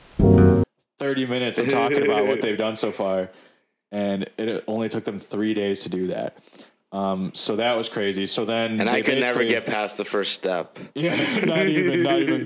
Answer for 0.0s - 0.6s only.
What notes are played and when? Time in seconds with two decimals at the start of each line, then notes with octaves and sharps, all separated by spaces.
0.19 G2 C3 D#3 F#3 A#3
0.37 F#2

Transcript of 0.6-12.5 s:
30 minutes of talking about what they've done so far. And it only took them three days to do that. Um, so that was crazy. So then, And they I could never get past the first step. Yeah, not even, not even